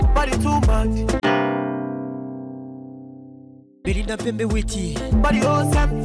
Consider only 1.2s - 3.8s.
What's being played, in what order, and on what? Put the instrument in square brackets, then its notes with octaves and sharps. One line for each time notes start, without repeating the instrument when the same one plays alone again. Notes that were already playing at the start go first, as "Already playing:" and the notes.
[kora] G2 C3 A#3 B4